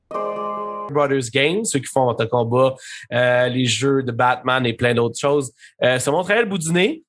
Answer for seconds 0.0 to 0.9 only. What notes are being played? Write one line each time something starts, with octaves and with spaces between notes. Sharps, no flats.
G#3 C5 D5 D#5
G#3
G#3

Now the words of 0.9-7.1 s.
Brothers Games, ceux qui font Mortal Kombat, euh, les jeux de Batman et plein d'autres choses, euh, se montraient le bout du nez.